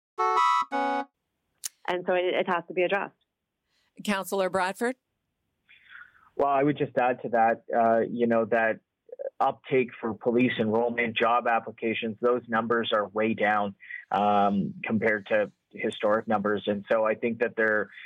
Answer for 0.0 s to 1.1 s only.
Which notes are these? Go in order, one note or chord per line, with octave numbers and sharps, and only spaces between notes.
F#4 A4
B5 C#6 D#6 E6
B3 C#4 F#5